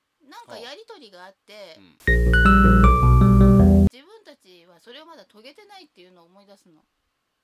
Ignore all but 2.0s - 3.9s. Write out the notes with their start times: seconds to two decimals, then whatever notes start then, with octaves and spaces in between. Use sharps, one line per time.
2.07 A#1 A#6
2.27 A#1
2.34 F#6
2.45 G3 E6
2.65 A#1
2.83 B1 D6
3.03 B2
3.22 G3
3.41 G3
3.60 E2